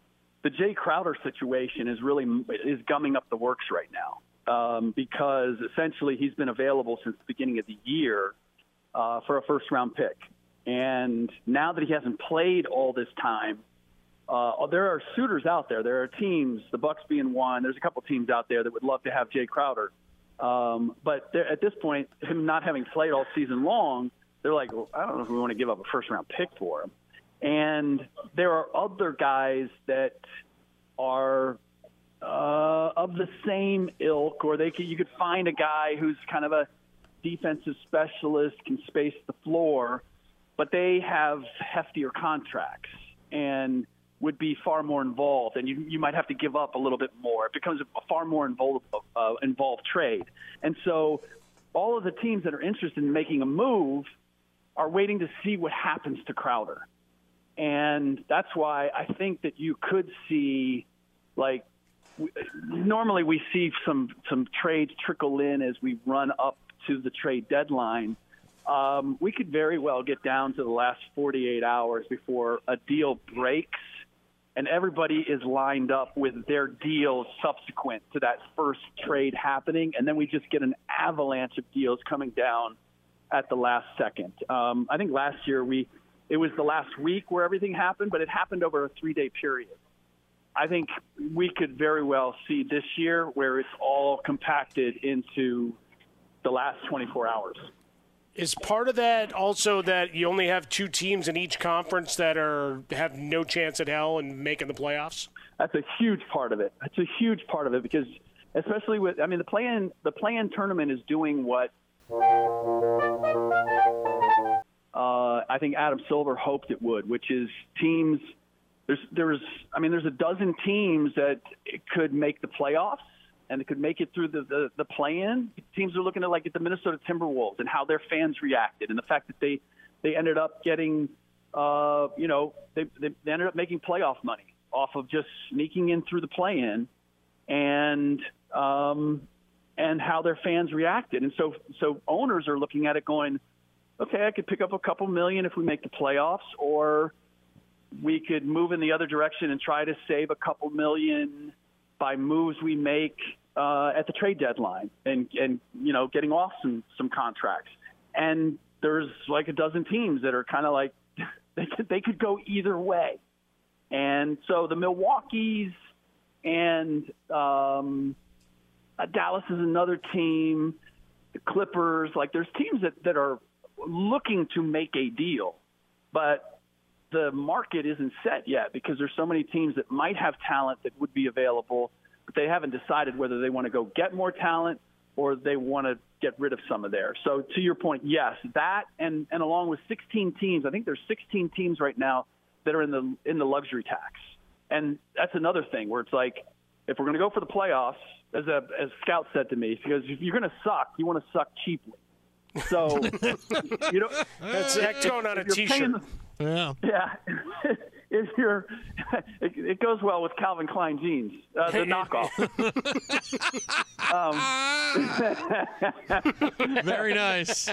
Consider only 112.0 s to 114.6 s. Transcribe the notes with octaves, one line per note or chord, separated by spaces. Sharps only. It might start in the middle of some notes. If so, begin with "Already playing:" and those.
A#2
G5
A#2
A#2
A#2
A#2
A#2 D5
A#2
D#5
A#2
A#2 F5
A#2 A5
G5
A#2
A2 A5
A2 A#5
A5
A2
G5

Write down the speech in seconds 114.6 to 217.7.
uh, I think Adam Silver hoped it would, which is teams. There's there's I mean, there's a dozen teams that could make the playoffs and could make it through the the, the play-in. Teams are looking at like at the Minnesota Timberwolves and how their fans reacted and the fact that they they ended up getting, uh, you know, they, they they ended up making playoff money off of just sneaking in through the play-in and um, and how their fans reacted. And so, so owners are looking at it going, okay, I could pick up a couple million if we make the playoffs, or we could move in the other direction and try to save a couple million by moves we make uh, at the trade deadline and and you know getting off some some contracts. And there's like a dozen teams that are kind of like they could they could go either way. And so the Milwaukee's and um, uh, Dallas is another team. The Clippers, like there's teams that that are looking to make a deal, but the market isn't set yet because there's so many teams that might have talent that would be available, but they haven't decided whether they want to go get more talent or they want to get rid of some of theirs. So to your point, yes, that and and along with 16 teams, I think there's 16 teams right now that are in the in the luxury tax, and that's another thing where it's like if we're going to go for the playoffs, as a as Scout said to me, because if you're going to suck, you want to suck cheaply. So you know That's that's going on a if you're paying T-shirt. the- Yeah. yeah. if you're, it, it goes well with Calvin Klein jeans, uh, the knockoff. um, Very nice.